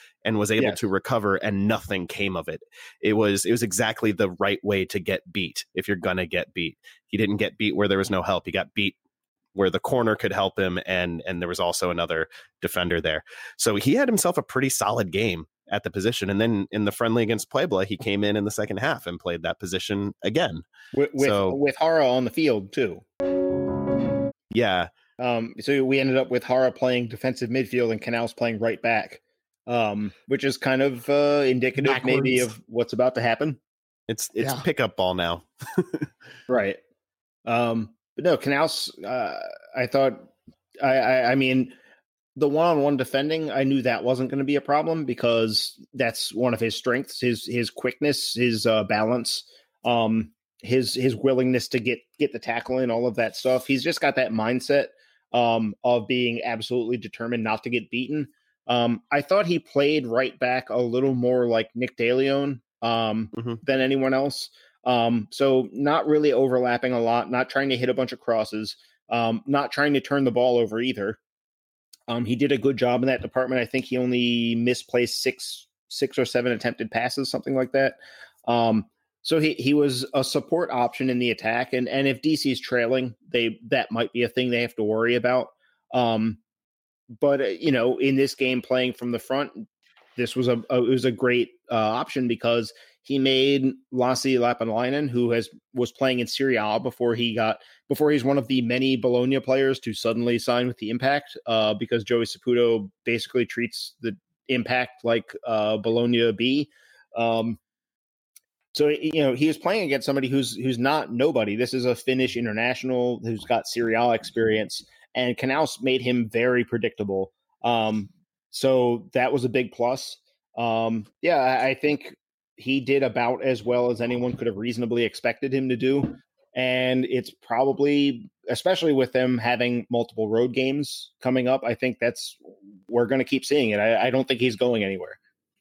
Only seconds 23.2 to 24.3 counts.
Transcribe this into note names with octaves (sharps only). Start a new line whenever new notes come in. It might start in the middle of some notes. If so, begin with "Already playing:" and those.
Already playing: F#3 C#4
F#3
C#2
C#2
A#2 C#4
A#2 C#4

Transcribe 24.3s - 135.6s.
Yeah. Um, so we ended up with Jara playing defensive midfield and Canouse playing right back, um, which is kind of uh, indicative Backwards. maybe of what's about to happen. It's it's yeah. pickup ball now, right? Um, but no, Canouse. uh, I thought, I, I, I mean, the one-on-one defending, I knew that wasn't going to be a problem because that's one of his strengths, his his quickness, his uh, balance, um, his his willingness to get get the tackle in, all of that stuff. He's just got that mindset um, of being absolutely determined not to get beaten. Um, I thought he played right back a little more like Nick DeLeon um, mm-hmm. than anyone else. Um, so not really overlapping a lot, not trying to hit a bunch of crosses, um, not trying to turn the ball over either. Um, he did a good job in that department. I think he only misplaced six, six or seven attempted passes, something like that. Um, so he, he was a support option in the attack, and and if DC's trailing, they that might be a thing they have to worry about. Um, but uh, you know, in this game, playing from the front, this was a, a it was a great uh, option because he made Lassi Lappalainen, who has was playing in Serie A before he got before he's one of the many Bologna players to suddenly sign with the Impact, uh, because Joey Saputo basically treats the Impact like uh, Bologna B. Um, so you know he was playing against somebody who's who's not nobody. This is a Finnish international who's got Serie A experience, and Knaus made him very predictable. Um, so that was a big plus. Um, yeah, I, I think he did about as well as anyone could have reasonably expected him to do. And it's probably, especially with them having multiple road games coming up, I think that's, we're going to keep seeing it. I, I don't think he's going anywhere.